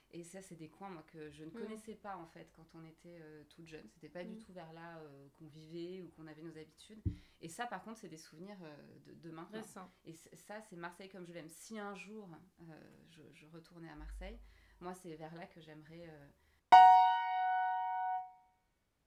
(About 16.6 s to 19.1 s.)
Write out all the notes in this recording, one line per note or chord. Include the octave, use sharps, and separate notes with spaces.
F#5 A#5